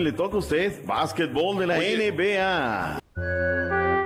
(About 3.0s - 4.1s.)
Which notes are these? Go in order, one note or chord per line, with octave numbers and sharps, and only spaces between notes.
F2 C#5 F#6
G4